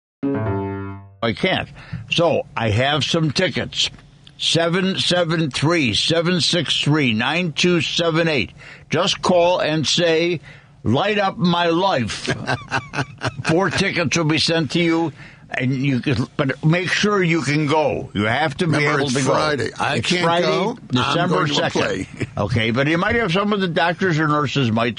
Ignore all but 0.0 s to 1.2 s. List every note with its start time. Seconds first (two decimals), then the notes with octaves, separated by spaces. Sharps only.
0.23 C#3
0.34 A2
0.46 G2